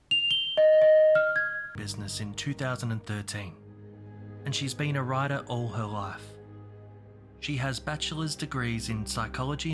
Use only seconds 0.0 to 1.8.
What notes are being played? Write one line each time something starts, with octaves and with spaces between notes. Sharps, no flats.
F7
G7
D#5
D#5
F6
G#6